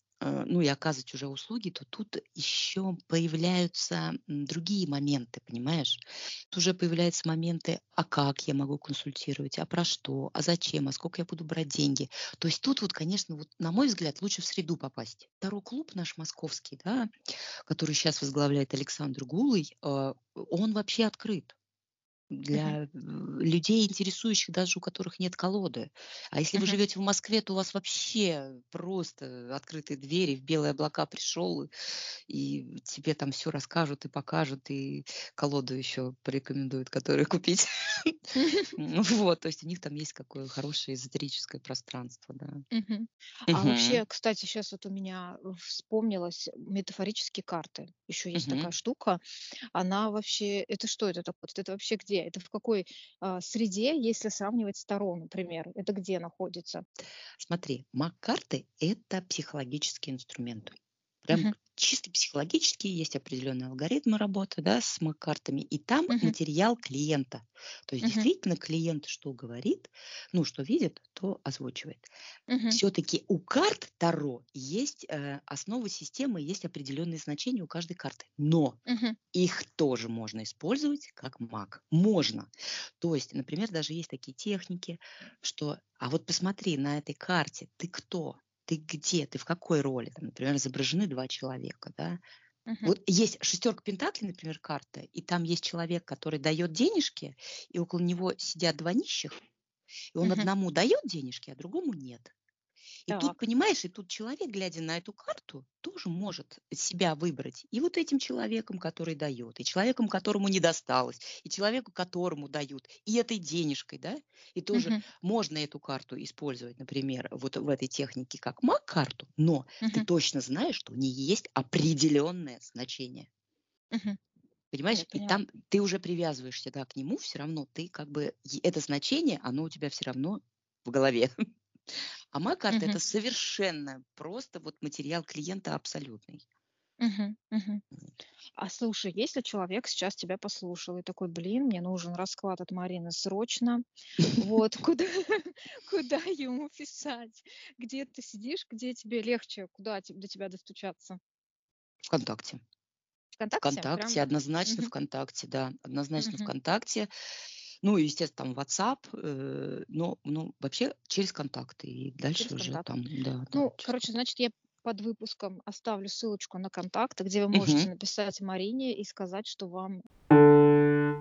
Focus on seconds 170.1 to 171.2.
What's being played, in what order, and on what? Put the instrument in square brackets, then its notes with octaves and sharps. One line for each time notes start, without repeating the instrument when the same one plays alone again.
[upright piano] D3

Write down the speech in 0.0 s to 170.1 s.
ну и оказывать уже услуги, то тут еще появляются другие моменты, понимаешь? Тут уже появляются моменты, а как я могу консультировать, а про что, а зачем, а сколько я буду брать деньги. То есть тут вот, конечно, вот, на мой взгляд, лучше в среду попасть. Второй клуб наш московский, да, который сейчас возглавляет Александр Гулый, э, он вообще открыт для э, людей, интересующих даже у которых нет колоды. А если вы Мгм. живете в Москве, то у вас вообще просто открытые двери, в белые облака пришел, и- тебе там все расскажут и покажут, и колоду еще порекомендуют, которую купить. Вот, то есть у них там есть какое хорошее эзотерическое пространство, да. А вообще, кстати, сейчас вот у меня вспомнилось метафорические карты. Еще есть такая штука. Она вообще, это что это такое? Это вообще где? Это в какой а, среде, если сравнивать с Таро, например? Это где находится? Смотри, маг-карты– это психологический инструмент. Прям Мгм. Чисто психологически есть определенные алгоритмы работы да, с маг-картами, и там Мгм. материал клиента. То есть Мгм. действительно клиент что говорит, ну, что видит, то озвучивает. Мгм. Все-таки у карт Таро есть э, основа системы, есть определенные значения у каждой карты. Но Мгм. их тоже можно использовать как маг. Можно. То есть, например, даже есть такие техники, что, а вот посмотри на этой карте, ты кто? Ты где? Ты в какой роли? Там, например, изображены два человека, да? Мгм. Вот есть шестерка пентаклей, например, карта, и там есть человек, который дает денежки, и около него сидят два нищих, и он Мгм. одному дает денежки, а другому нет. И тут, Так. понимаешь, и тут человек, глядя на эту карту, тоже может себя выбрать. И вот этим человеком, который дает, и человеком, которому не досталось, и человеку, которому дают, и этой денежкой, да, и тоже Мгм. можно эту карту использовать, например, вот в этой технике как маг-карту, но ты Мгм. точно знаешь, что у нее есть определенное значение. Мгм. Понимаешь, и там ты уже привязываешься да, к нему, все равно ты как бы, это значение, оно у тебя все равно в голове. А маг-карта Мгм. это совершенно просто вот материал клиента абсолютный. Мгм, мгм. А слушай, если человек сейчас тебя послушал и такой, блин, мне нужен расклад от Марины срочно, вот, куда, куда ему писать? Где ты сидишь, где тебе легче, куда до тебя достучаться? ВКонтакте. ВКонтакте? ВКонтакте, Прям? однозначно Мгм, ВКонтакте, да, однозначно мгм. ВКонтакте. Ну, и, естественно, там WhatsApp, э, но, ну, вообще через контакты. И дальше Через уже контакт. там, да, Ну, через короче, значит, я под выпуском оставлю ссылочку на контакты, где вы можете написать Марине и сказать, что вам